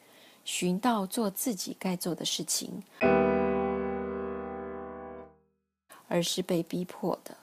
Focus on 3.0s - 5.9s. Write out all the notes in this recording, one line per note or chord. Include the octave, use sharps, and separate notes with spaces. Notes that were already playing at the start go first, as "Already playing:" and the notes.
D#2 G3 B3 E5 D#7